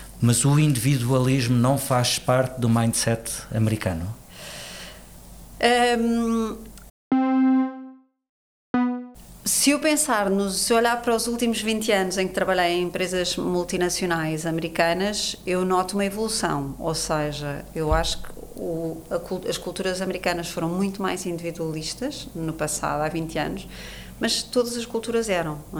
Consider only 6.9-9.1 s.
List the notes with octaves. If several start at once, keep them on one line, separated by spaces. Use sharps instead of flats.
C4
B3